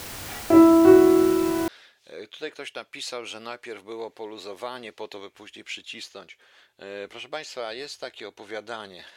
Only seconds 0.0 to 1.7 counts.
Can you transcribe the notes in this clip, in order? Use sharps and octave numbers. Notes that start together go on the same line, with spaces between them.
E4
F#4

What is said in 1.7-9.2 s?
E, tutaj ktoś napisał, że najpierw było poluzowanie, po to by później przycisnąć. E, proszę Państwa, jest takie opowiadanie.